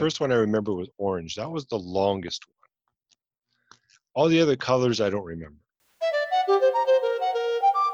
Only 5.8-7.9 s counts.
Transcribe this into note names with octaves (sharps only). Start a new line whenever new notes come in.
E5
D5
F#5
G4
C5
A#5
C5
A#4
F#5
A#4
G5
D6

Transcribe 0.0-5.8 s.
first one I remember was orange. That was the longest one. All the other colors I don't remember,